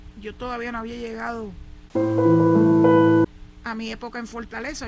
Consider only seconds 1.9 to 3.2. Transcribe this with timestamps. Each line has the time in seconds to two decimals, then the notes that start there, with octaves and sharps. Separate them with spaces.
1.95 A2 C5
2.18 B4
2.25 E3
2.40 B4
2.55 A3
2.84 A2 B4